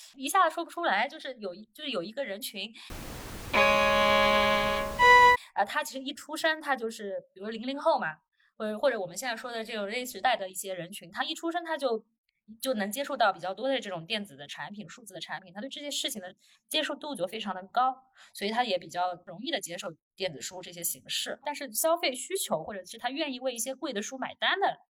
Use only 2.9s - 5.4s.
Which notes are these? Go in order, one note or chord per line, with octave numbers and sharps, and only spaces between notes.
G#3 C#5
B4 B5